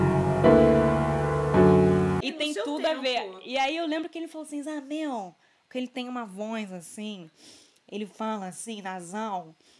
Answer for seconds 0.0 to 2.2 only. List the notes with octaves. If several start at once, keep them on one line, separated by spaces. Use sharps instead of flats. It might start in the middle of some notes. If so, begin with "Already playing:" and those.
Already playing: G1 F#2 C#3 E3
D2 D3 A#3 E4 B4
F#2 D3 F#3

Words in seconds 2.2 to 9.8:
E tem tudo a tempo. ver. E aí eu lembro que ele falou assim, Isabel, que ele tem uma voz assim, ele fala assim, nasal.